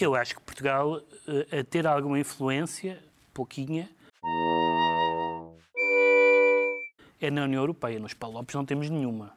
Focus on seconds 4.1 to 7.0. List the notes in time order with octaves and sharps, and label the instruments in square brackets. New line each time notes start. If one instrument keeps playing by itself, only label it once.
[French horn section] E2 [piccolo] A#5
[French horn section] D4 G4 B4 [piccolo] D7